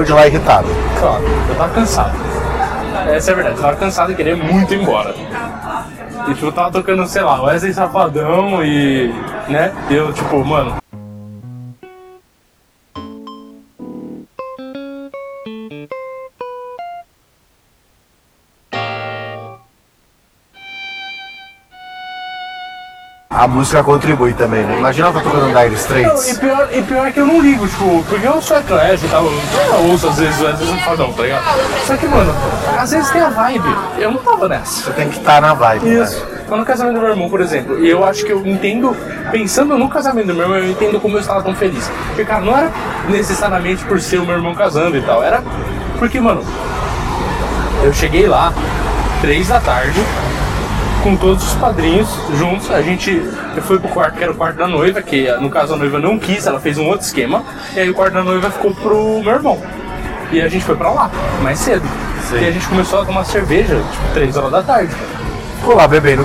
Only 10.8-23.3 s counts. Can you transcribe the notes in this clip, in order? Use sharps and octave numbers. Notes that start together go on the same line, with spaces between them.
G#2
B2
F#4
F2 A3 C#4 C6
C6
D#1 B3
C5
C4
C#4
C#5
A3
D3
C5
B4
F5
A1 A#3 G4 C#5 D#5 F5 G#5
G5
F#5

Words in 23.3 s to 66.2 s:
A música contribui também, né? Imagina eu tô tocando Dire Não, e, Straits. pior, e pior é que eu não ligo, tipo, porque eu sou eclético e tal, eu ouço às vezes Wesley Safadão, tá ligado? Só que, mano, às vezes tem a vibe, eu não tava nessa. Você tem que estar na vibe. né? Isso. Então, no casamento do meu irmão, por exemplo, e eu acho que eu entendo, pensando no casamento do meu irmão, eu entendo como eu estava tão feliz. Porque, cara, não era necessariamente por ser o meu irmão casando e tal, era porque, mano, eu cheguei lá, três da tarde, com todos os padrinhos juntos, a gente foi pro quarto, que era o quarto da noiva, que no caso a noiva não quis, ela fez um outro esquema, e aí o quarto da noiva ficou pro meu irmão. E a gente foi pra lá, mais cedo. Sim. E a gente começou a tomar cerveja, tipo, três horas da tarde. Ficou lá bebendo,